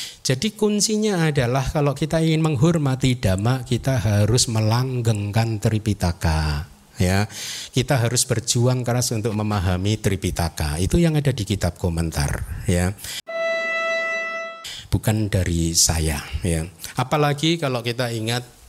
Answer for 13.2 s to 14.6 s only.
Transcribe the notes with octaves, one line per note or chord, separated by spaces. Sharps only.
E5